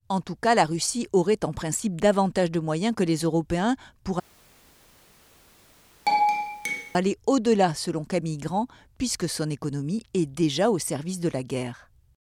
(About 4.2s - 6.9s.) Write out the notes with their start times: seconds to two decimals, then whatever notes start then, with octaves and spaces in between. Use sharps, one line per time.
6.07 G#5
6.29 D7
6.65 C#7